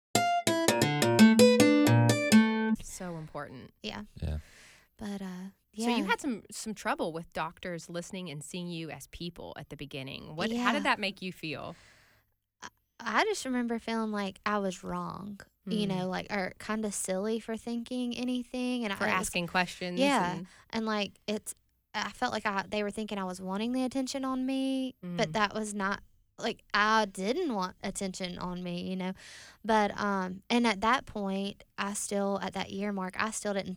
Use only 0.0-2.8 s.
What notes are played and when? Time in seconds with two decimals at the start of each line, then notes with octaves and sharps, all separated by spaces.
0.15 F5
0.47 E4
0.68 A#2
0.82 D3
1.02 A#2
1.19 A3
1.39 B4
1.60 D4
1.87 A#2
2.09 D5
2.32 A3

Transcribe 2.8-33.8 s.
So important. Yeah. Yeah. But uh, yeah. So you had some some trouble with doctors listening and seeing you as people at the beginning. What? How did that make you feel? I just remember feeling like I was wrong, you Mm. know, like or kind of silly for thinking anything and For I it was- asking questions. Yeah, and- and like it's. I felt like I they were thinking I was wanting the attention on me, Mm. but that was not like I didn't want attention on me, you know. But um, and at that point, I still at that year mark, I still didn't